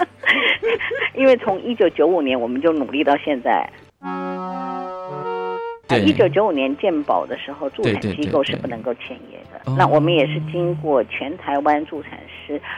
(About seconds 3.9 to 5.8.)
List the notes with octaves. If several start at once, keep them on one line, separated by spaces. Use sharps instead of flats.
F#3 C#4
C4
D3
A#4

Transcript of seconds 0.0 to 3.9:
因为从一九九五年我们就努力到现在。